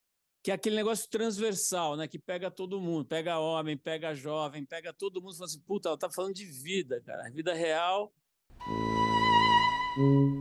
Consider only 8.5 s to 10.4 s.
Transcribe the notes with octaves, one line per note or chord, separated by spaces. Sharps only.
A1 B5
C#3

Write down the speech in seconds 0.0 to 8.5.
que é aquele negócio transversal, né? Que pega todo mundo, pega homem, pega jovem, pega todo mundo fala assim, puta, ela tá falando de vida, cara, vida real